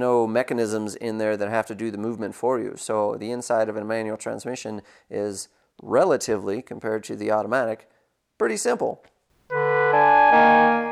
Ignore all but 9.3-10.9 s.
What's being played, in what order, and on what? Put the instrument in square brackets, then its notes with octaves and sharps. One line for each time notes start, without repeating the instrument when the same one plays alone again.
[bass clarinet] D3 [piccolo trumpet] B4
[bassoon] D4 [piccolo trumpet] G#5
[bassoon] D#3 [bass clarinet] A#3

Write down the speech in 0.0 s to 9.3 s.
no mechanisms in there that have to do the movement for you. So the inside of a manual transmission is relatively, compared to the automatic, pretty simple.